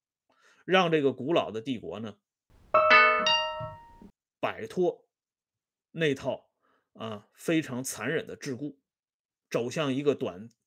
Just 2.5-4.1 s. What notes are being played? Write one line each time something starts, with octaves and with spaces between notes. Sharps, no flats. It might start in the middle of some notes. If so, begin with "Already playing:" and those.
D#5 C#6 E6
B3 A4
A#5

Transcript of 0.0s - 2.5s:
让这个古老的帝国呢，